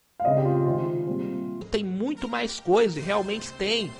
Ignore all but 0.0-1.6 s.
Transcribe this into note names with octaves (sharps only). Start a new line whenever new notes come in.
F5
C#3 G#3 C4 D#5
G4
F4
C3 D#3 G#3 C4 F4
A#2 G3 C4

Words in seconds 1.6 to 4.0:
tem muito mais coisa, e realmente tem,